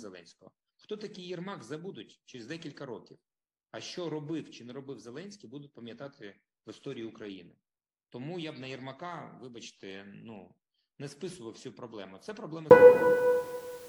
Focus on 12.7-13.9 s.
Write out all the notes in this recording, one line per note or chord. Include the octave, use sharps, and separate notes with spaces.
B4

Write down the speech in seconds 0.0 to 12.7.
Зеленського. Хто такий Єрмак, забудуть через декілька років. А що робив чи не робив Зеленський, будуть пам'ятати в історії України. Тому я б на Єрмака, вибачте, ну не списував всю проблему. Це проблема